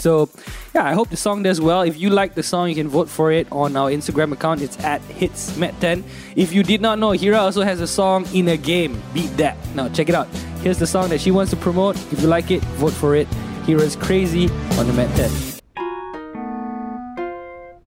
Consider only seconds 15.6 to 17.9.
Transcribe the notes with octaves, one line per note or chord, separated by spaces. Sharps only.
F4 F#4 G#5 A#5 B5
D#4 A#4 D#5
A3 B3
F4 C5 F5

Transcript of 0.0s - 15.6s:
So, yeah, I hope the song does well. If you like the song, you can vote for it on our Instagram account. It's at hitsmet10. If you did not know, Heerraa also has a song in a game. Beat that. Now, check it out. Here's the song that she wants to promote. If you like it, vote for it. Heerraa's Crazy on the Met 10.